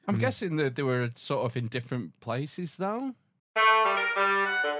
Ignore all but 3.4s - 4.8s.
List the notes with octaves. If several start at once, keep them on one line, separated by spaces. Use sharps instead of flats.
A3
G3
A#4
G3
F#5
D3